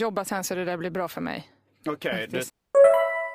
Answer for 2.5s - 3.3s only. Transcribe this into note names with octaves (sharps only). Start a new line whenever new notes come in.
C#5
E5
B5